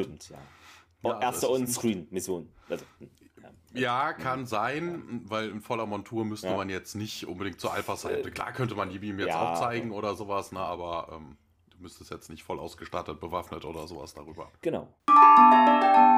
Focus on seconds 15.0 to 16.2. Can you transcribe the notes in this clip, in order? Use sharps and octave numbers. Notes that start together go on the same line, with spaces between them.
D4 D6
A5
G4 B5
B3 A5
G4 E5
D4 D5
G4 G5
B3 A5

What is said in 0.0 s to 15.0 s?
Stimmt, ja. Ja, erste also On-Screen-Mission. Also, ja. ja. kann sein, weil in voller Montur müsste man jetzt nicht unbedingt zur Alpha sein. Äh, Klar könnte man die Beam jetzt auch zeigen oder sowas, ne, aber ähm, du müsstest jetzt nicht voll ausgestattet, bewaffnet oder sowas darüber. Genau,